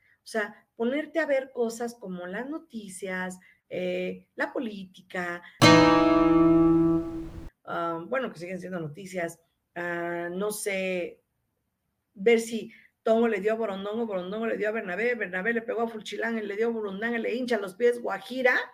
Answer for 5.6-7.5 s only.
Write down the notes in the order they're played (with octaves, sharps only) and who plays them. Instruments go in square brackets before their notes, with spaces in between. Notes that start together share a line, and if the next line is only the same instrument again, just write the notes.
[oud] E3 D#4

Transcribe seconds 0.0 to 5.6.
O sea, ponerte a ver cosas como las noticias, eh, la política,